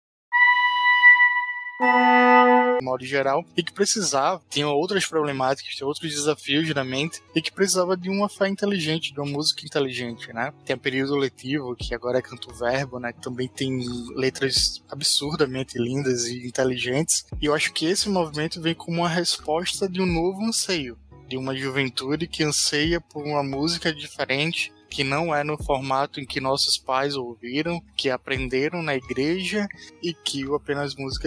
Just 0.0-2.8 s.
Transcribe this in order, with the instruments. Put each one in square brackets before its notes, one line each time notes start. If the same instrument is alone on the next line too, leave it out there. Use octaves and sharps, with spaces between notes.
[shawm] B5
[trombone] B3 [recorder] A5 [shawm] B5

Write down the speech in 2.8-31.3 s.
modo geral, e que precisava, tinha outras problemáticas, tinha outros desafios na mente, e que precisava de uma fé inteligente, de uma música inteligente, né? Tem o período letivo, que agora é canto verbo, né? Que também tem letras absurdamente lindas e inteligentes. E eu acho que esse movimento vem como uma resposta de um novo anseio, de uma juventude que anseia por uma música diferente, que não é no formato em que nossos pais ouviram, que aprenderam na igreja e que o apenas música